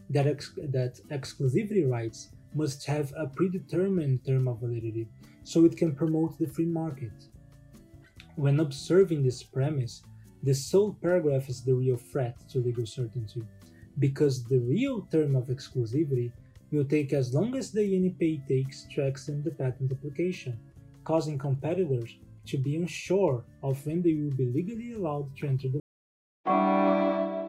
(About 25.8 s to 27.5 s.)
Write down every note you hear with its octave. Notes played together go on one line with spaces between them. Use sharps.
G3 D4 E4 F#5 C#6